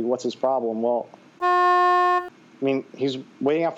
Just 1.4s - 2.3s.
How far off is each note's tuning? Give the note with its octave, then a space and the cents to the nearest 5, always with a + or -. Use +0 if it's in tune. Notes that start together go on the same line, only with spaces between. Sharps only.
F4 +45